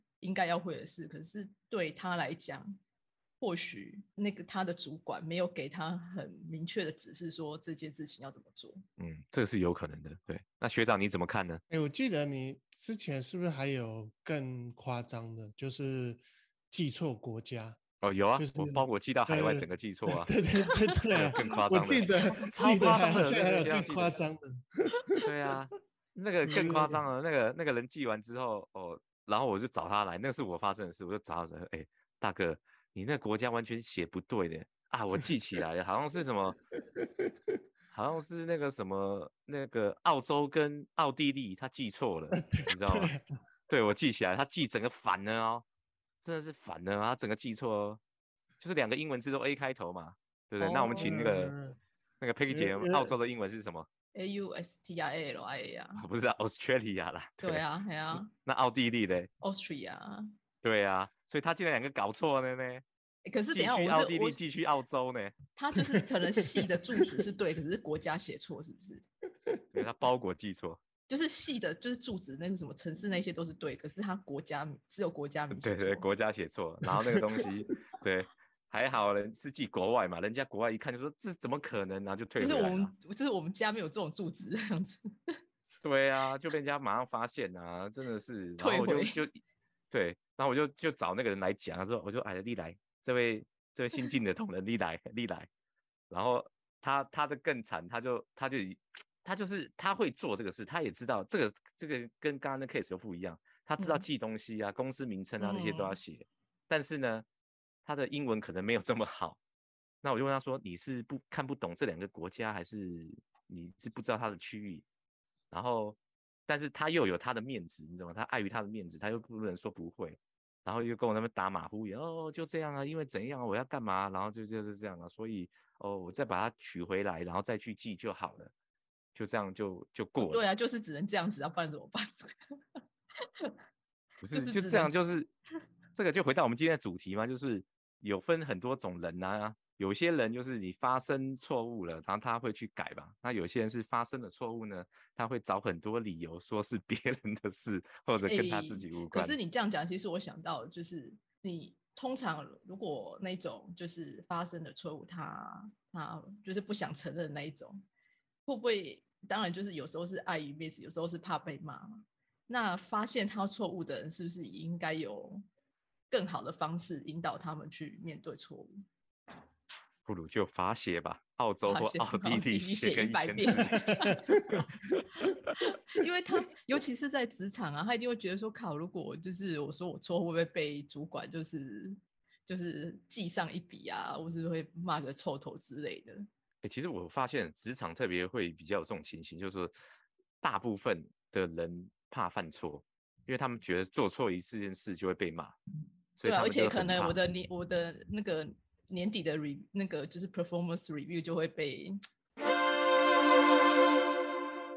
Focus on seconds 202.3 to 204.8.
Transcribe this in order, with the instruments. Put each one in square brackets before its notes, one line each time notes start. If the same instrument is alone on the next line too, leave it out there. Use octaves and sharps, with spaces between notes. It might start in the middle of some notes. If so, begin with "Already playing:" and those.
[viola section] D4 F4 C5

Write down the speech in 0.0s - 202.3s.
应该要会的事。可是对他来讲，或许那个他的主管没有给他很明确的指示，说这件事情要怎么做。嗯，这个是有可能的。对，那学长你怎么看呢？哎，我记得你之前是不是还有更夸张的，就是记错国家？哦，有啊，就是我包裹寄到海外，整个寄错啊。对对对对啊， 更夸张的我记得超夸张的还有更夸张的。对啊，那个更夸张了。那个那个人寄完之后，哦，然后我就找他来，那是我发生的事，我就找他说，哎，大哥，你那个国家完全写不对的啊，我记起来了，好像是什么，好像是那个什么那个澳洲跟奥地利，他记错了，你知道吗？对，我记起来，他记整个反了哦，真的是反了啊，他整个记错哦。就是两个英文字都 A 开头嘛，对不对？那我们请那个嗯 那个 Peggy 姐，呃澳洲的英文是什么？A U S T I A L I A 啊，啊不是啊 Australia 啦。对，啊，对啊那奥地利嘞？，Austria。对啊，所以他竟然两个搞错了呢。欸可是等下，去奥地利，我是我寄去澳洲呢。他就是可能系的住址是对，可是国家写错，是不是？对他包裹寄错。就是系的，就是住址那个什么城市那些都是对，可是他国家只有国家名写对对，错国家写错，然后那个东西，对，还好人是寄国外嘛，人家国外一看就说这怎么可能，然后就退就是我。们就是我们家没有这种住址这样子。对啊，就被人家马上发现啊，真的是， 然后我就就对，然后我就就找那个人来讲，他说我就哎丽来这位这位新进的同仁丽来丽来，然后他他的更惨，他就他就以 他就是他会做这个事，他也知道这个这个跟刚刚的 case 又不一样，他知道嗯。记东西啊、公司名称啊那些都要嗯。写，但是呢，他的英文可能没有这么好。那我就问他说：“你是不看不懂这两个国家，还是你是不知道他的区域？”然后，但是他又有他的面子，你知道吗？他碍于他的面子，他又不能说不会，然后又跟我那边打马虎眼，哦，就这样啊，因为怎样啊，我要干嘛，然后就就是这样啊，所以哦，我再把它取回来，然后再去记就好了，就这样就就过了。对啊，就是只能这样子，要不然怎么办？不就是就这样，就是这个就回到我们今天的主题嘛，就是有分很多种人啊，有些人就是你发生错误了，然后他会去改吧，那有些人是发生了错误呢，他会找很多理由说是别人的事，或者跟他自己无关。可是你这样讲，其实我想到就是你通常如果那种就是发生的错误，他他就是不想承认那一种，会不会？当然就是有时候是碍于面子，有时候是怕被骂嘛。那发现他错误的人，是不是也应该有更好的方式引导他们去面对错误？不如就罚写吧，澳洲或奥地利写一百遍。因为他尤其是在职场啊，他一定会觉得说，靠，如果就是我说我错，会不会被主管就是就是记上一笔啊，或是会骂个臭头之类的？欸，其实我发现职场特别会比较有这种情形，就是说大部分的人怕犯错，因为他们觉得做错一次件事就会被骂，所以对啊，而且可能我的年我的那个 年底的 re 那个就是 performance review 就会被